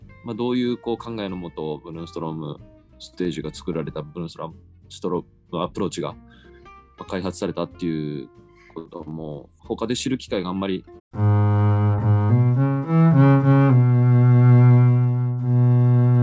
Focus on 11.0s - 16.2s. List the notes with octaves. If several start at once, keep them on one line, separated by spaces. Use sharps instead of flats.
G#2
G#2
B2
C#3
E3
C#3
C#3
B2
B2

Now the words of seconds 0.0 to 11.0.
まあ、どういうこう考えのもと、ブルーンストロームステージが作られたブルーンストロームストロームのアプローチが開発されたっていうことも他で知る機会があんまり